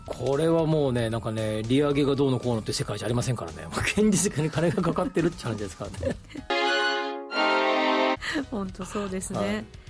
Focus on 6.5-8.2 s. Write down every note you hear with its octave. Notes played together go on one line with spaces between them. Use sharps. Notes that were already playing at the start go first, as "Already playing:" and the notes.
Already playing: C#4 F4 G#4
F#6
A3 C4 D#4 G4 F6